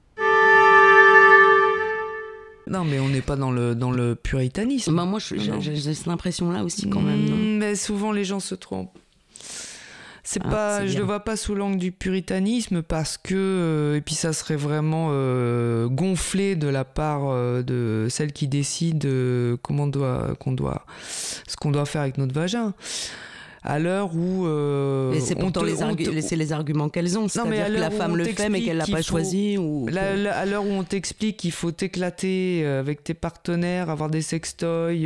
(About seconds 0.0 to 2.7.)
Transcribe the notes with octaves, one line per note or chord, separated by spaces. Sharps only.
G4 A4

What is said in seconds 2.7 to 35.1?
Non, mais on n'est pas dans le dans le puritanisme. Bah, moi, j'ai cette impression-là aussi quand même. non Mm, mais souvent les gens se trompent. C'est Ah, pas, je bien. le vois pas sous l'angle du puritanisme parce que euh, et puis ça serait vraiment euh, gonflé de la part euh, de celle qui décide comment doit qu'on doit ce qu'on doit faire avec notre vagin. À l'heure où euh, Et c'est pourtant les, argu- arguments qu'elles ont. mais C'est-à-dire à que la femme le fait, mais qu'elle l'a pas faut- choisi. Ou... À l'heure où on t'explique qu'il faut t'éclater euh, avec tes partenaires, avoir des sextoys,